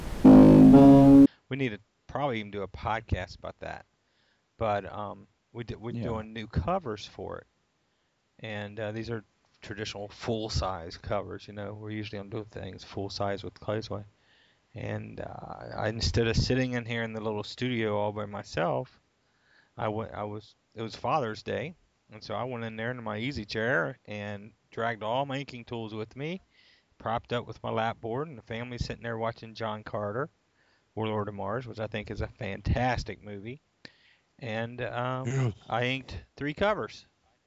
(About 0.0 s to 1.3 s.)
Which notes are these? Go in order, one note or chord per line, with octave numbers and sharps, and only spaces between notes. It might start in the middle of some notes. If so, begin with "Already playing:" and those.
G#1
C#3